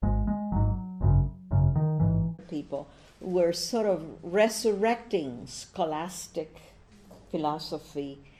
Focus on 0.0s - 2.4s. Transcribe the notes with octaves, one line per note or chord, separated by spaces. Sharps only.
G#1 G#2 G#3
G#3
G#1 G#2 F#3
G#1 F#2 C#3
G#1 F#2 C#3
D#3
A1 G#2 E3